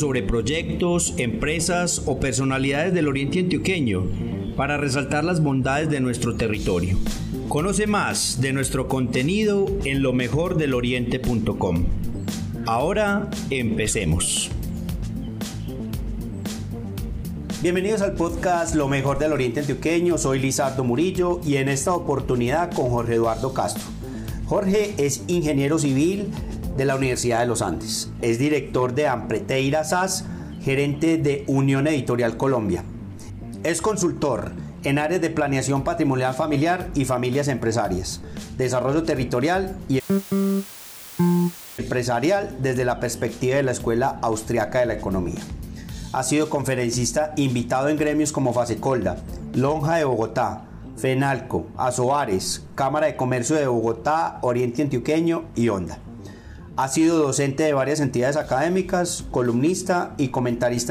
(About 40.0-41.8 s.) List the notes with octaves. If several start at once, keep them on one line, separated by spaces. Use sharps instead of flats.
G3
G3
F3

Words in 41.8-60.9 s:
empresarial desde la perspectiva de la Escuela Austriaca de la Economía. Ha sido conferencista invitado en gremios como Fasecolda, Lonja de Bogotá, FENALCO, Azoares, Cámara de Comercio de Bogotá, Oriente Antioqueño y Onda. Ha sido docente de varias entidades académicas, columnista y comentarista